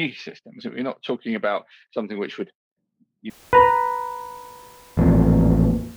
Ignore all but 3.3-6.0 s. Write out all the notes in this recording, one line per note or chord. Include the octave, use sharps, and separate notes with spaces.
B4 A#5
A1 F2 A#2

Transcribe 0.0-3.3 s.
ecosystems. We're not talking about something which would, you